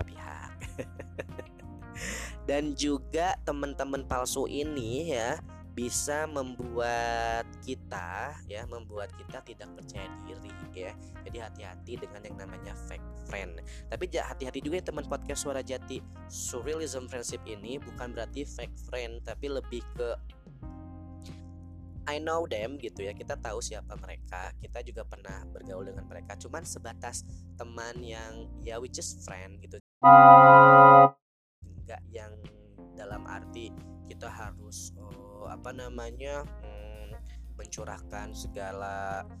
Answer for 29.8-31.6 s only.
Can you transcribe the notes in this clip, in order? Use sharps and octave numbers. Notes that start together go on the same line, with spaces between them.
C#3 C4 F5 B5 D#6